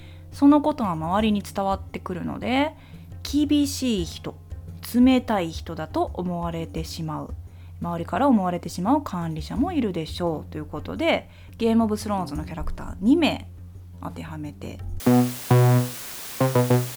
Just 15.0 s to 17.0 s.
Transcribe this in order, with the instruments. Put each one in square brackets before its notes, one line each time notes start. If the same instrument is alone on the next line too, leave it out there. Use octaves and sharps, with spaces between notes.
[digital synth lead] B2
B2
C3
B2
B2